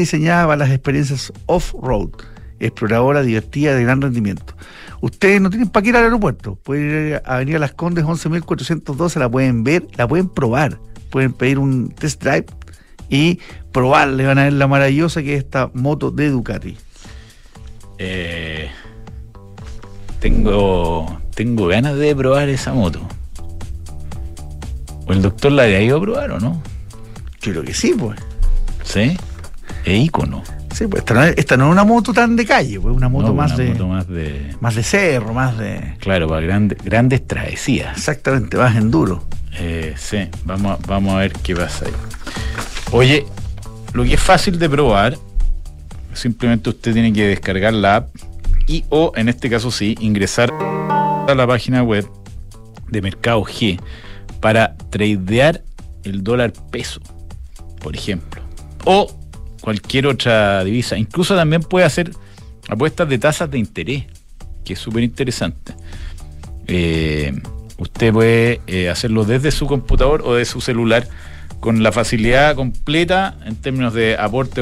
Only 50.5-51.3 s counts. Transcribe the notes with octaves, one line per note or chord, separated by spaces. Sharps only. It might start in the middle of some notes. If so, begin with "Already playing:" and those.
Already playing: D#3
G3
D4